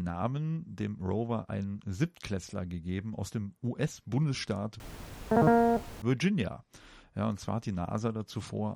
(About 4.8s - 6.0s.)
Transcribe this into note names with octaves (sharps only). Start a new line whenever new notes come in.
A3
A#3
D#3
A#3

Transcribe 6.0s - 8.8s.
Virginia. Ja, und zwar hat die NASA dazu vor